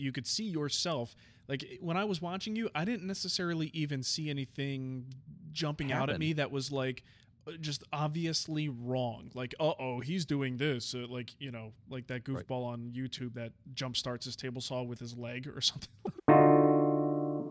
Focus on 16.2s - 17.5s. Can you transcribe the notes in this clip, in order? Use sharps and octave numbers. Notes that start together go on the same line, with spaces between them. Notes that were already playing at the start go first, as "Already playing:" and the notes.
D3 D#4 F4 F#4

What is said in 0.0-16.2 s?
You could see yourself. Like when I was watching you, I didn't necessarily even see anything jumping out at me that was like uh, just obviously wrong. Like, uh oh, he's doing this. Uh, like you know, like that Right. goofball on YouTube that jump starts his table saw with his leg or something.